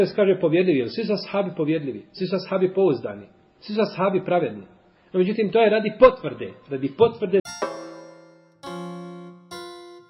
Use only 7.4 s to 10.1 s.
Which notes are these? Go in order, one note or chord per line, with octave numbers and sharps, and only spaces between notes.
F5 A5 A#5
E3 C5 C#5
F3 C#4
F4 B4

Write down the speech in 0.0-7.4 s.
se kaže povjerljivi, jer svi su ashabi povjerljivi, svi su ashabi pouzdani, svi su ashabi pravedni. No, međutim, to je radi potvrde, radi potvrde